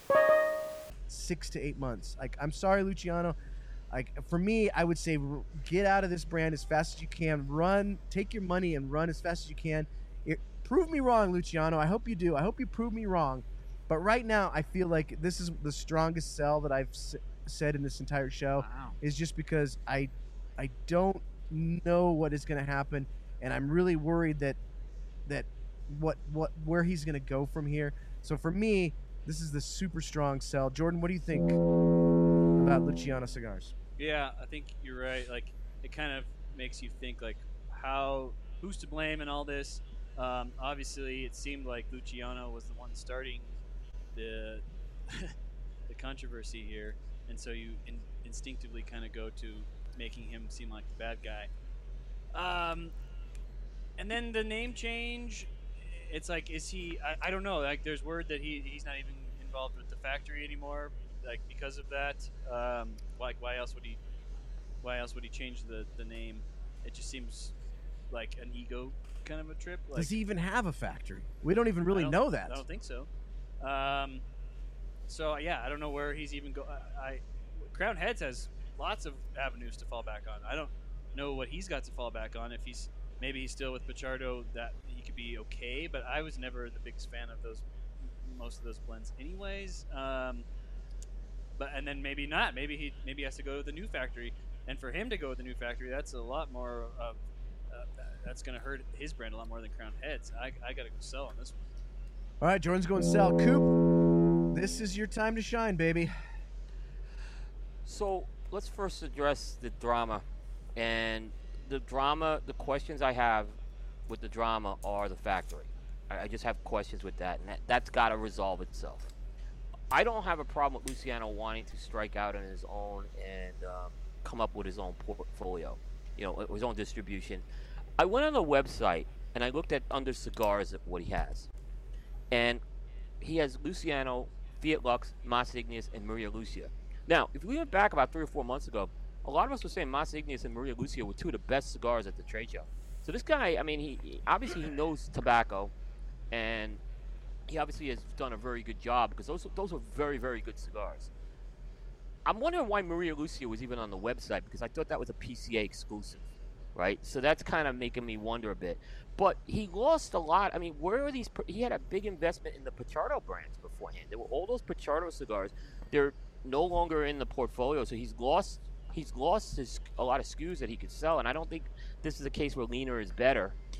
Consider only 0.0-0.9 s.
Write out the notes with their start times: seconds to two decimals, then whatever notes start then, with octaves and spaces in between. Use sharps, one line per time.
0.10 C#5
0.15 D#5
0.29 D#5